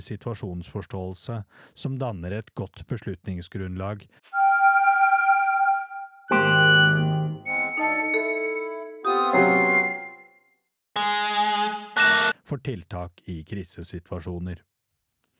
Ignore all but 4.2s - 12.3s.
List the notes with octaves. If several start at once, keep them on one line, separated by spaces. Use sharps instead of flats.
G5 F6
G#1 D#3 G#3 A#3 G4 C5 F#6
E2 G#3 C4 C#7
D2 D#4 A4 D#5 A5
E4 A4
B3 C4 F4 G4 D#6
C3 F#3 C#4 C7
G#3
A3 A#3 F#6 A#6 E7